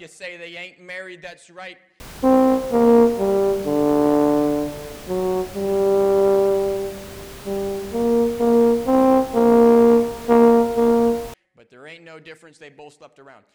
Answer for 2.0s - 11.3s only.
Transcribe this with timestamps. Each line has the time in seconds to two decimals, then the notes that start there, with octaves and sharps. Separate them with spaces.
2.24 C4
2.72 A#3
3.19 G3
3.67 D3
5.08 F#3
5.55 G3
7.45 G3
7.93 A#3
8.40 A#3
8.87 C4
9.35 A#3
10.29 A#3
10.77 A#3